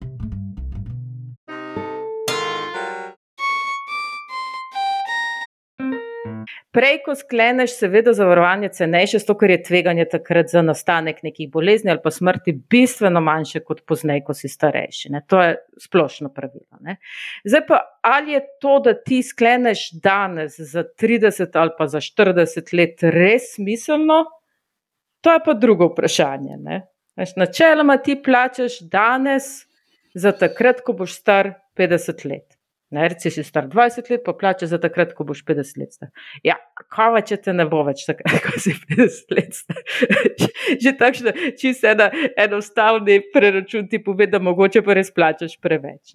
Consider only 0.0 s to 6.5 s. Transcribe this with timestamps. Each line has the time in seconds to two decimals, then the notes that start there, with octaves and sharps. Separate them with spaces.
0.02 C3
0.20 G#2 A3
0.32 G2
0.57 C2 E3
0.72 A1 G2
0.86 B2 D3
1.48 C3 D#4
1.76 A4
2.28 E2 G#2 D#3 F4
2.73 F#3 G3 A#4
3.40 C#6
3.88 D6
4.30 C6
4.73 G5
5.07 A#5
5.80 C4
5.92 A#4
6.25 A2